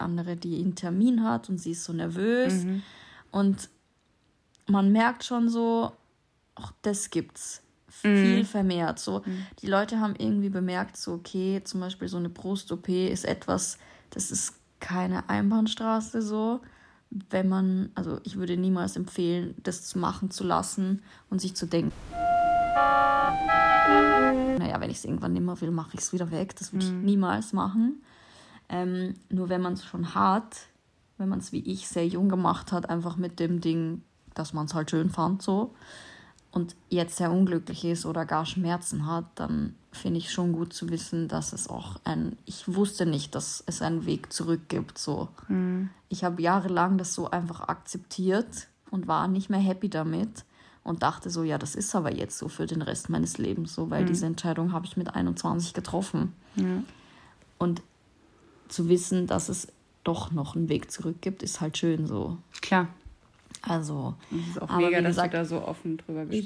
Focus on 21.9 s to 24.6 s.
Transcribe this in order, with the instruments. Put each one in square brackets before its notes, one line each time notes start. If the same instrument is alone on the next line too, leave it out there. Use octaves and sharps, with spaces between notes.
[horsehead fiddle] F5
[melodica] C#4 D5
[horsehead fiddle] G5
[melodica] E5 G#5
[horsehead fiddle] D4 G#4
C4